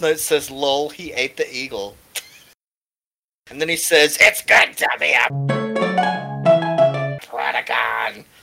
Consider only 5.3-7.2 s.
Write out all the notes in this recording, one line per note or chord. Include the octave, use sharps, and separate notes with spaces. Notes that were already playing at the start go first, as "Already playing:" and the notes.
Already playing: C#3
A3 C#5
C#5
F#3 D5
F#5
G#5
C#2
E3 E5
G#5
C#3 E5
D5